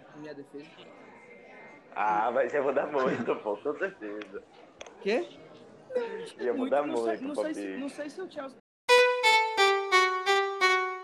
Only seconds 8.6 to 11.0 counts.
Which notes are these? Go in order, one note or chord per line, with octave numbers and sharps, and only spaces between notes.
B4
A4
G4
F#4
G4
F#4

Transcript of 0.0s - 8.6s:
em minha defesa. ah, mas eu vou dar muito, pô, com certeza. Quê? Ia mudar não sei, muito não o sei, se, não sei se o Chelsea.